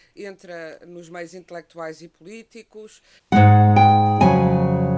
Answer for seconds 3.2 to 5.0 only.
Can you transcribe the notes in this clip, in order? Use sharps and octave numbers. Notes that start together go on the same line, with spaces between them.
G#2 E3 G#3 F#5
G5
F2 C#3 F#3 G#5